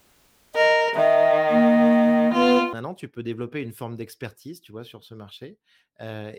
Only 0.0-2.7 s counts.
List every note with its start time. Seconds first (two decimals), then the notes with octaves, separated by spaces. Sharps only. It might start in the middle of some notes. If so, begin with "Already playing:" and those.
0.55 A#4 D#5
0.96 D#3 E5
1.50 A#3
2.33 B3 F4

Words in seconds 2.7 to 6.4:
un an, tu peux développer une forme d'expertise, tu vois, sur ce marché. Euh,